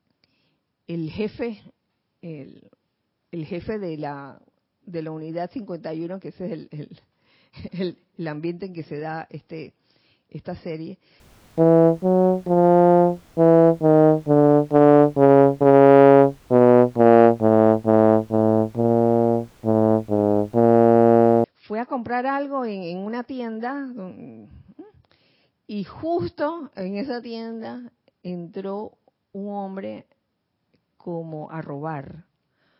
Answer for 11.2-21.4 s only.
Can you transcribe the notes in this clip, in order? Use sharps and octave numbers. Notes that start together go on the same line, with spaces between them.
E3
F#3
F3
E3
D#3
D3
D3
C#3
C#3
B2
A#2
A2
A2
A2
A#2
A2
G#2
A#2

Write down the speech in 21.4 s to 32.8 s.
fue a comprar algo en, en una tienda y justo en esa tienda entró un hombre como a robar.